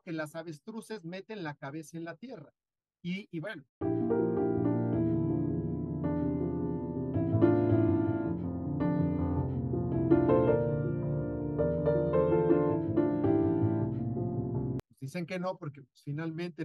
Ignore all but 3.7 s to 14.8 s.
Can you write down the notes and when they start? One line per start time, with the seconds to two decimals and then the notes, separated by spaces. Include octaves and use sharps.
3.81 A#1 E4 G4
4.01 A#2
4.10 G4 A#4
4.19 F3
4.37 A#1 E4 G4
4.56 A#1
4.65 D4
4.74 A#2
4.92 E2 E4
5.11 D3
5.29 F3
5.48 E2
5.67 E2
5.85 D3
6.03 E2 D4
6.21 C3
6.40 F3
6.59 E2
6.78 E2
6.96 C3
7.14 A1 E4
7.32 A2
7.42 D4 F4
7.52 E3
7.69 A1 E4
7.88 A1
8.06 A2
8.26 F1
8.43 F2
8.62 D3
8.80 F1 D4
8.99 F1
9.18 F2
9.36 C2
9.54 A#2
9.73 F3
9.92 C2 E4
10.10 C2 D4 F4
10.28 A#2 A4 C5
10.47 D2 A#4 D5
10.66 D3
10.84 F3
11.02 D2
11.21 D2
11.39 D3
11.59 E2 A#4 D5
11.77 D3
11.86 A#4 D5
11.95 F3
12.13 E2 A4 C5
12.31 E2 F4 A4
12.50 D3 D4 F4
12.69 A1 E4
12.87 A2
12.96 D4 F4
13.06 F3
13.24 A1 E4 G4
13.43 A1
13.61 A2
13.80 C2
13.98 A#2
14.16 F3
14.35 C2
14.54 C2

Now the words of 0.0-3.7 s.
que las avestruces meten la cabeza en la tierra. Y, y bueno,